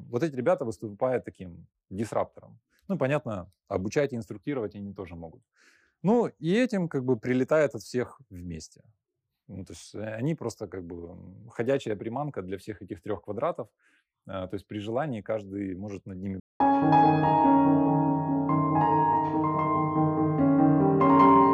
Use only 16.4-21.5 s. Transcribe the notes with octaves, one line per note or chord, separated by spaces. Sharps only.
C#4 G#5
D#3
G#5
D#3
D#3 A#5
C#4
D#3
D#3
C#4
C#4
D#3 C6
D#3 G#5
A#5
D#3
D#3 A#5
A#5
D#3
C6
D#3 C6
D#3
D#3
D#3
C#4
D#3
G3
C#4 C6
A#5
G3 C6